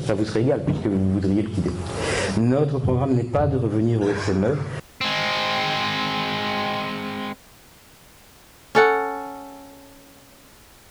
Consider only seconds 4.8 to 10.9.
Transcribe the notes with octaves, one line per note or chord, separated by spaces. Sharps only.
G#3 C4
C#4 A4 F#5